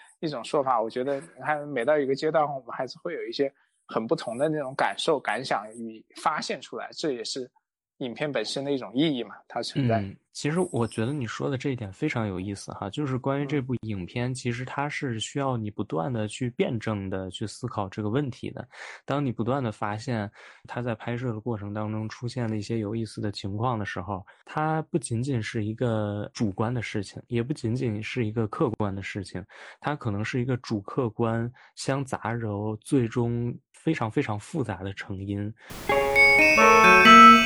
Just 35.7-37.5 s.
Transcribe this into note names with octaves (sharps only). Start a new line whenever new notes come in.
G#4 C#5
C#7
D#4 D#7 E7
A3 A#4 C#5
F#3 G6 D#7
A#3 E5 B6 F#7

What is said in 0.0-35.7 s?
一种说法。我觉得，你看每到一个阶段，我们还是会有一些很不同的那种感受、感想与发现出来。这也是影片本身的一种意义嘛，它存在。其实我觉得你说的这一点非常有意思哈，就是关于这部影片，其实它是需要你不断的去辩证的去思考这个问题的。当你不断的发现它在拍摄的过程当中出现了一些有意思的情况的时候，它不仅仅是一个主观的事情，也不仅仅是一个客观的事情，它可能是一个主客观相杂糅，最终非常非常复杂的成因，